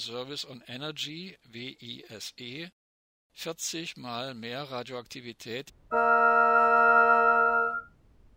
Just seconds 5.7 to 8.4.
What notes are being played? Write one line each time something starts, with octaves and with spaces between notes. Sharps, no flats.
A#3 D#5 E6 F6